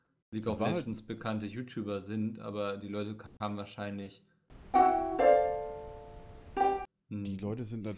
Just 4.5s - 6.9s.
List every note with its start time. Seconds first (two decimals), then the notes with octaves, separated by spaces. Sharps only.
4.74 E4 F#4 F#5 G5
5.19 A4 C5 D5 F5
6.57 G4 G5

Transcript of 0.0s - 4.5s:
League das of halt Legends halt bekannte YouTuber sind, aber die Leute kamen wahrscheinlich.